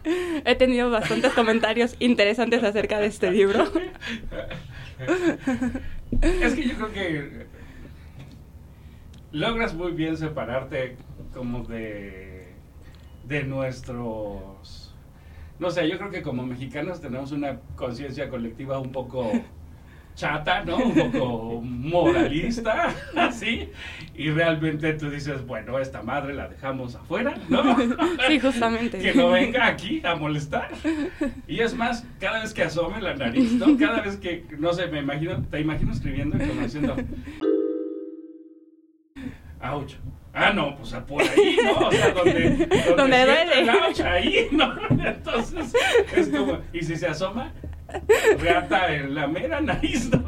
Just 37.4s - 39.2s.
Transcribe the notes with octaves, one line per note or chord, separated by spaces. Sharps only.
D#4 E4 G4 A4 B4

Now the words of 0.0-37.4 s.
He tenido bastantes comentarios interesantes acerca de este libro. es que yo creo que logras muy bien separarte como de, de nuestros... No sé, yo creo que como mexicanos tenemos una conciencia colectiva un poco chata, ¿no? Un poco moralista, así. Y realmente tú dices, bueno, esta madre la dejamos afuera, ¿no? Sí, justamente. Que no venga aquí a molestar. Y es más, cada vez que asome la nariz, ¿no? Cada vez que, no sé, me imagino, te imagino escribiendo y como diciendo,